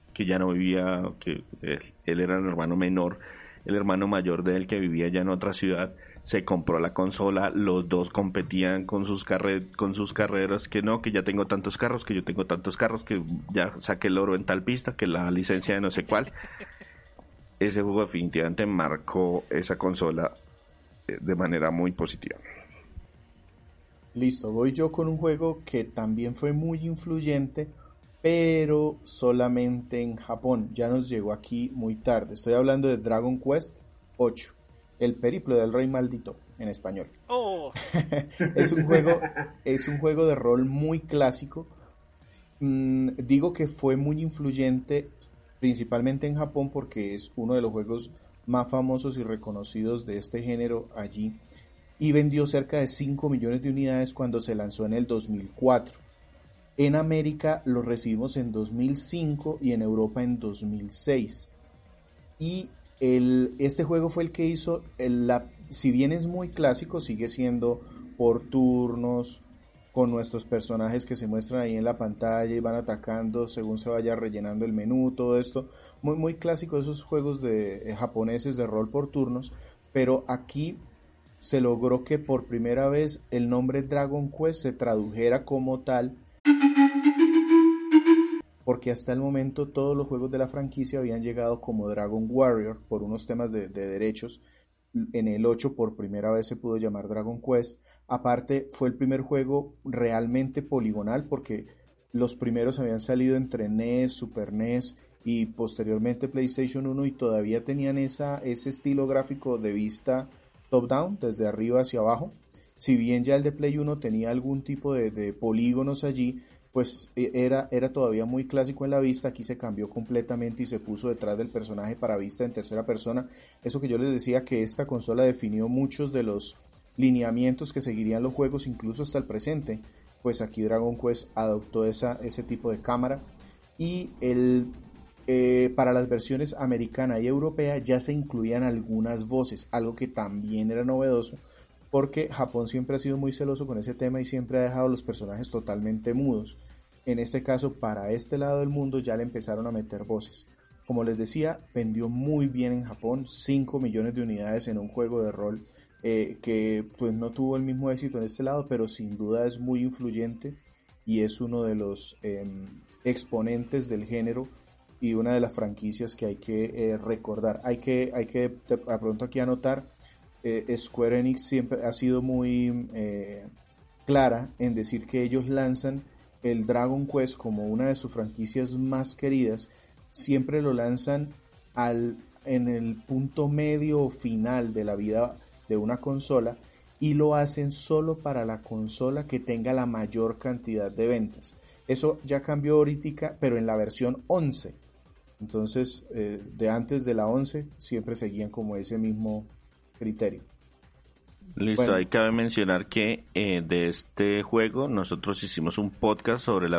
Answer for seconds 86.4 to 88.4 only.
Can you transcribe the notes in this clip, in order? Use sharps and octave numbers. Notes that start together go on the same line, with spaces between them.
D4
C#4
C#4
D4
E4
E4
E4
D#4
E4